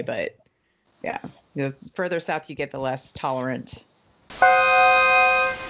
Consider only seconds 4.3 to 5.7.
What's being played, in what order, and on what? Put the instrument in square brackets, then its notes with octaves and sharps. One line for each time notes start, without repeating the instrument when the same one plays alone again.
[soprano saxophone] C5 [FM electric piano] F#5 [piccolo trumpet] D#6